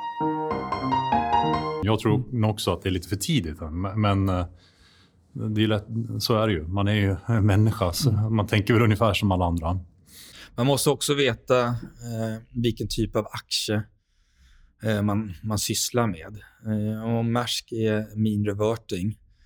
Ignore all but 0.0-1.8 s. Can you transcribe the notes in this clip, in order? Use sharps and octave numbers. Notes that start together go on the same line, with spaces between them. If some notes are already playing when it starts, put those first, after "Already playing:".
Already playing: A#5
D#3
C2 C6
C6
C3
A#5
D#2 G#5
A#5
D#3
C6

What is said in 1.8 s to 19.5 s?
Jag tror mm. också att det är lite för tidigt. Men eh, det är lätt, så är det ju. Man är ju en människa. Så mm. man tänker väl ungefär som alla andra. Man måste också veta eh, vilken typ av aktie eh, man, man sysslar med. Eh, om Maersk är mean reverting